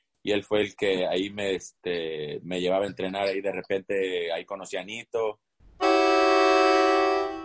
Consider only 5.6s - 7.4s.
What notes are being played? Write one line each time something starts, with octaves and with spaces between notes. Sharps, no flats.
E4 F#4 G4 C#5